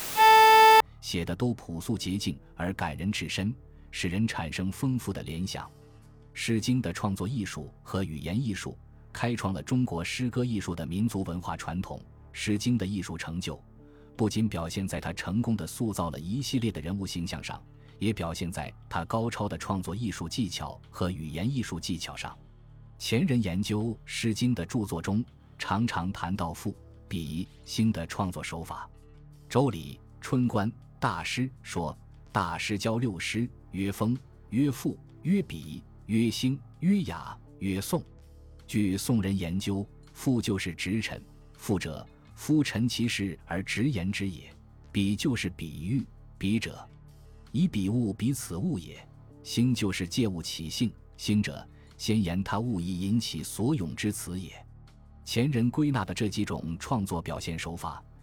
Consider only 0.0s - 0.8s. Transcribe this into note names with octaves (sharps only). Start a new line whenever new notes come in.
A4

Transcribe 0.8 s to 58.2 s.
写的都朴素洁净而感人至深，使人产生丰富的联想。《诗经》的创作艺术和语言艺术，开创了中国诗歌艺术的民族文化传统。《诗经》的艺术成就，不仅表现在他成功的塑造了一系列的人物形象上，也表现在他高超的创作艺术技巧和语言艺术技巧上。前人研究《诗经》的著作中，常常谈到赋、比、兴的创作手法。《周礼·春官·大师》说：“大师教六诗，曰风，曰赋，曰比。”曰兴，曰雅，曰颂。据宋人研究，赋就是直陈，赋者夫陈其事而直言之也；比就是比喻，比者以比物比此物也；兴就是借物起兴，兴者先言他物以引起所咏之词也。前人归纳的这几种创作表现手法，